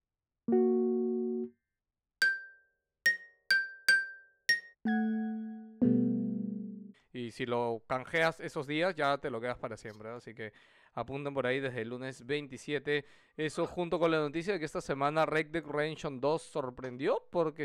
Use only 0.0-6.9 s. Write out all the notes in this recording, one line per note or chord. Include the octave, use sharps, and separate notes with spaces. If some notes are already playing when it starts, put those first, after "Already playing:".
A#3 F#4
G6
A#6
G6
G6
A#6
A3 F#5 G#6
B2 G3 A3 B3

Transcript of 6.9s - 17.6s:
Y si lo canjeas esos días, ya te lo quedas para siempre. Así que apunten por ahí desde el lunes 27. Eso junto con la noticia de que esta semana Red Dead Redemption 2 sorprendió porque